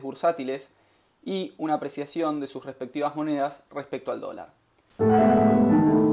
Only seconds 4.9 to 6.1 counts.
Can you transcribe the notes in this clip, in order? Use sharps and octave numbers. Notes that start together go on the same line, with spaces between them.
A2 A4
F#5
G#3 B3 E5
F#5
A2
G#3 B3
D#3 A5
A3 E4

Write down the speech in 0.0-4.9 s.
bursátiles y una apreciación de sus respectivas monedas respecto al dólar.